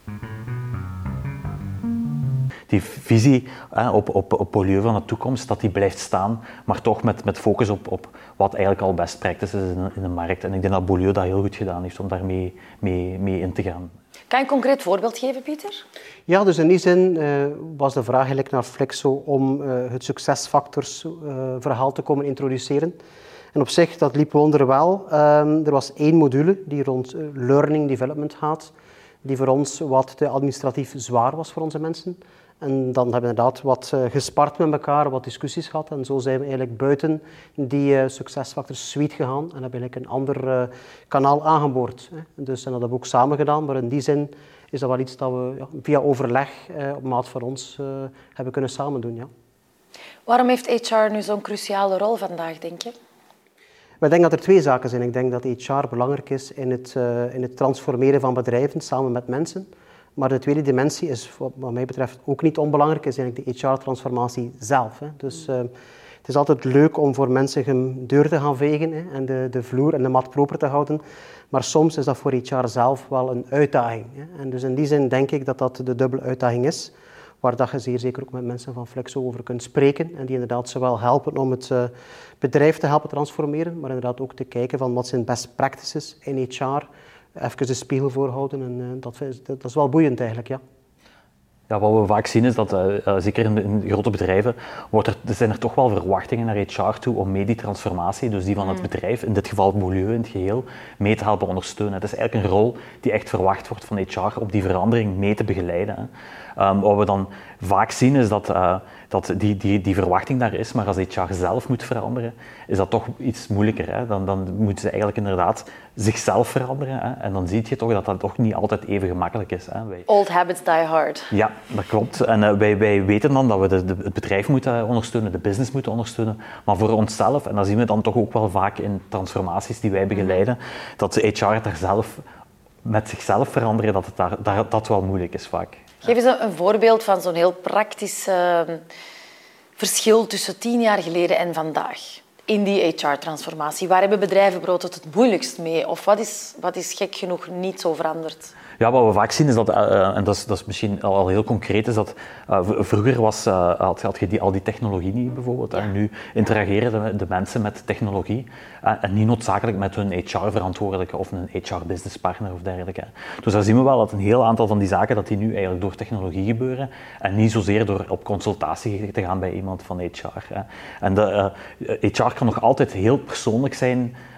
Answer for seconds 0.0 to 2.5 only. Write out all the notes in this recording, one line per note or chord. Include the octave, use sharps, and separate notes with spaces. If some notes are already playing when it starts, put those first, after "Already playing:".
G#2
A2
B2
F#2
C2
C#3
G1
G2
A#3
D3
C3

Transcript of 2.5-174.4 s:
die visie op, op, op Polieu van de toekomst, dat die blijft staan, maar toch met, met focus op, op wat eigenlijk al best practice is in, in de markt. En ik denk dat Polieu dat heel goed gedaan heeft om daar mee, mee, mee in te gaan. Kan je een concreet voorbeeld geven, Pieter? Ja, dus in die zin uh, was de vraag eigenlijk naar Flexo om uh, het succesfactorsverhaal uh, te komen introduceren. En op zich, dat liep wonderwel. Um, er was één module die rond learning development gaat, die voor ons wat administratief zwaar was voor onze mensen. En dan hebben we inderdaad wat uh, gespart met elkaar, wat discussies gehad. En zo zijn we eigenlijk buiten die uh, succesfactors suite gegaan en hebben eigenlijk een ander uh, kanaal aangeboord. Dus en dat hebben we ook samen gedaan, maar in die zin is dat wel iets dat we via overleg op maat van ons hebben kunnen samen doen. Ja. Waarom heeft HR nu zo'n cruciale rol vandaag, denk je? Ik denk dat er twee zaken zijn. Ik denk dat HR belangrijk is in het, in het transformeren van bedrijven samen met mensen. Maar de tweede dimensie is, wat mij betreft, ook niet onbelangrijk, is eigenlijk de HR-transformatie zelf. Hè. Dus uh, het is altijd leuk om voor mensen hun deur te gaan vegen hè, en de, de vloer en de mat proper te houden. Maar soms is dat voor HR zelf wel een uitdaging. Hè. En dus in die zin denk ik dat dat de dubbele uitdaging is, waar dat je zeer zeker ook met mensen van Flexo over kunt spreken. En die inderdaad zowel helpen om het uh, bedrijf te helpen transformeren, maar inderdaad ook te kijken van wat zijn best practices in HR even de spiegel voorhouden. En uh, dat, dat, is wel boeiend eigenlijk, ja. Ja, wat we vaak zien is dat, uh, zeker in, in, grote bedrijven, wordt er, zijn er toch wel verwachtingen naar HR toe om mee die transformatie, dus die van het mm. bedrijf, in dit geval milieu in het geheel, mee te helpen ondersteunen. Het is eigenlijk een rol die echt verwacht wordt van HR om die verandering mee te begeleiden. Hè. Um, wat we dan vaak zien is dat, uh, dat die, die, die verwachting daar is, maar als HR zelf moet veranderen, is dat toch iets moeilijker. Hè? Dan, dan moeten ze eigenlijk inderdaad zichzelf veranderen. Hè? En dan zie je toch dat dat toch niet altijd even gemakkelijk is. Hè? Wij... Old habits die hard. Ja, dat klopt. En uh, wij, wij weten dan dat we de, de, het bedrijf moeten ondersteunen, de business moeten ondersteunen, maar voor onszelf, en dat zien we dan toch ook wel vaak in transformaties die wij begeleiden, dat de HR daar zelf met zichzelf veranderen, dat het daar, daar, dat wel moeilijk is vaak. Geef eens een, voorbeeld van zo'n heel praktisch uh, verschil tussen tien jaar geleden en vandaag in die HR-transformatie. Waar hebben bedrijven brood het moeilijkst mee? Of wat is, wat is gek genoeg niet zo veranderd? Ja, wat we vaak zien is dat, uh, en dat is, dat is misschien al heel concreet, is dat uh, vroeger was, uh, had, had, je die, al die technologie niet bijvoorbeeld. Ja. nu interageren de, de, mensen met technologie en niet noodzakelijk met hun HR-verantwoordelijke of een HR-businesspartner of dergelijke. Dus daar zien we wel dat een heel aantal van die zaken dat die nu eigenlijk door technologie gebeuren en niet zozeer door op consultatie te gaan bij iemand van HR. Hè. En de, HR kan nog altijd heel persoonlijk zijn